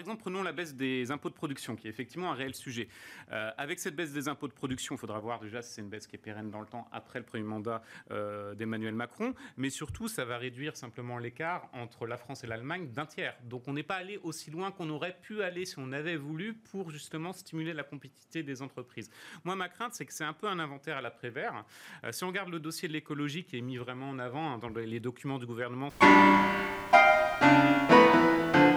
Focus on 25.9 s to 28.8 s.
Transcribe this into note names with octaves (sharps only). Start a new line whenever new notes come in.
A1 G3 D4 C#6
D#5 F5 G5
C#3 D4
E3 A3 B3 B4 A#5
E3
D3 F3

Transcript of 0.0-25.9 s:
exemple, prenons la baisse des impôts de production, qui est effectivement un réel sujet. Euh, avec cette baisse des impôts de production, il faudra voir déjà si c'est une baisse qui est pérenne dans le temps après le premier mandat euh, d'Emmanuel Macron, mais surtout, ça va réduire simplement l'écart entre la France et l'Allemagne d'un tiers. Donc on n'est pas allé aussi loin qu'on aurait pu aller si on avait voulu pour justement stimuler la compétitivité des entreprises. Moi, ma crainte, c'est que c'est un peu un inventaire à l'après-vert. Euh, si on regarde le dossier de l'écologie qui est mis vraiment en avant hein, dans les documents du gouvernement,